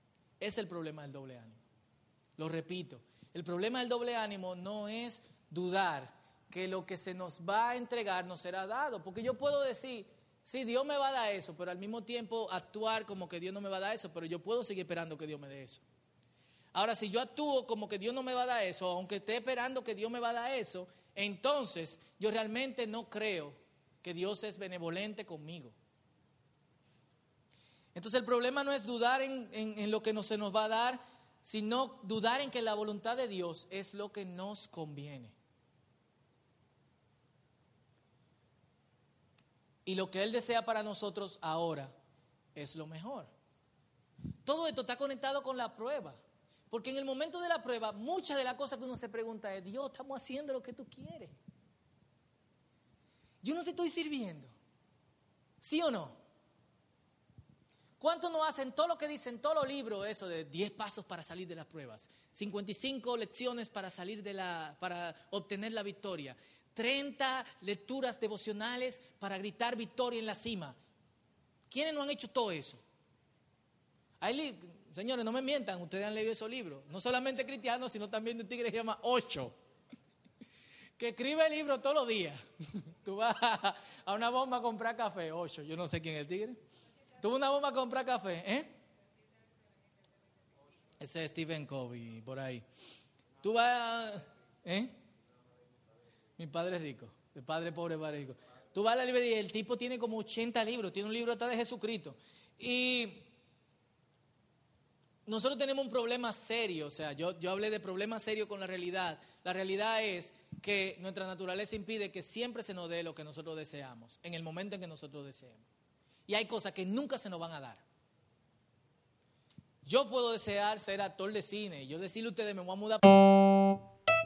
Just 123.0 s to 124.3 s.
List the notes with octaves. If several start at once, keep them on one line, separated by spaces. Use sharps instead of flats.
G3
E5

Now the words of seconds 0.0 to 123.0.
Es el problema del doble ánimo. Lo repito, el problema del doble ánimo no es dudar que lo que se nos va a entregar nos será dado. Porque yo puedo decir, sí, Dios me va a dar eso, pero al mismo tiempo actuar como que Dios no me va a dar eso, pero yo puedo seguir esperando que Dios me dé eso. Ahora, si yo actúo como que Dios no me va a dar eso, aunque esté esperando que Dios me va a dar eso, entonces yo realmente no creo que Dios es benevolente conmigo. Entonces el problema no es dudar en, lo que no se nos va a dar, sino dudar en que la voluntad de Dios es lo que nos conviene. Y lo que Él desea para nosotros ahora es lo mejor. Todo esto está conectado con la prueba. Porque en el momento de la prueba, muchas de las cosas que uno se pregunta es, Dios, estamos haciendo lo que tú quieres. Yo no te estoy sirviendo. ¿Sí o no? ¿Cuántos no hacen todo lo que dicen todos los libros, eso de 10 pasos para salir de las pruebas, 55 lecciones para salir de la, para obtener la victoria, 30 lecturas devocionales para gritar victoria en la cima? ¿Quiénes no han hecho todo eso? señores, no me mientan, ustedes han leído esos libros, no solamente cristianos, sino también de un tigre que se llama Ocho que escribe el libro todos los días. Tú vas a una bomba a comprar café, ocho, yo no sé quién es el tigre. Tú vas a una bomba a comprar café, ¿eh? Ese es Stephen Covey, por ahí. Tú vas, ¿eh? Mi padre es rico, de padre pobre, padre rico. Tú vas a la librería y el tipo tiene como 80 libros, tiene un libro hasta de Jesucristo. Y nosotros tenemos un problema serio, o sea, yo, yo hablé de problema serio con la realidad. La realidad es que nuestra naturaleza impide que siempre se nos dé lo que nosotros deseamos, en el momento en que nosotros deseemos. Y hay cosas que nunca se nos van a dar. Yo puedo desear ser actor de cine, yo decirle a ustedes, me voy a mudar